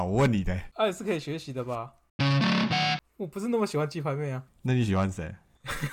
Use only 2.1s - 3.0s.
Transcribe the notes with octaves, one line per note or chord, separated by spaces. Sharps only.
C#3 C#4
F#3 A3
D#3 F#5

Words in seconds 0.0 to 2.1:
我问你的，爱是可以学习的吧？